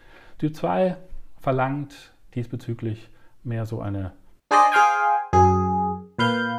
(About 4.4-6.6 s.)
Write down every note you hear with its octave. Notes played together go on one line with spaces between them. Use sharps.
D4 G#4 C5 D5 D#5
G#4 C5 F5 G5 G#5
F#2 G#4
A#2 B4 F5 G6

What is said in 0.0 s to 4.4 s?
Typ 2 verlangt diesbezüglich mehr so eine,